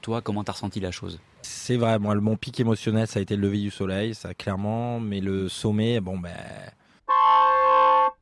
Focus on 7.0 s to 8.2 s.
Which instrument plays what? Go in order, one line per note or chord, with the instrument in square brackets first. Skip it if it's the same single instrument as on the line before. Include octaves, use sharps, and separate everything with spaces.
[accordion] C5 A5 C#6